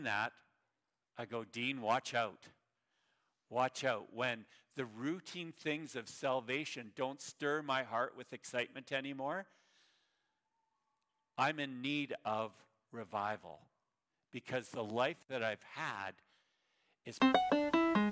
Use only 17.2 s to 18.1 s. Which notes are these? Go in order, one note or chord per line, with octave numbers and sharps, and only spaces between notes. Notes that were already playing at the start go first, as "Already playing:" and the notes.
C4
F#5
D4
E4
G#3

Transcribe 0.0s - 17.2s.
that, I go, Dean, watch out. Watch out. When the routine things of salvation don't stir my heart with excitement anymore, I'm in need of revival because the life that I've had is